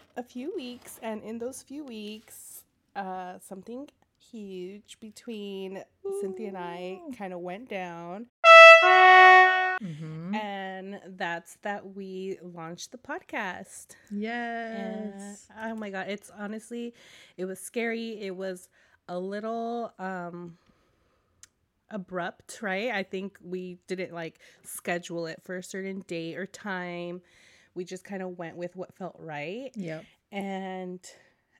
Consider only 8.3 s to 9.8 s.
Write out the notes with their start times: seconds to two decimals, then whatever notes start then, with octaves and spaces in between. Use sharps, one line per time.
8.45 E5
8.84 F#4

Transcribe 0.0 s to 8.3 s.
a few weeks and in those few weeks uh something huge between Ooh. Cynthia and I kind of went down.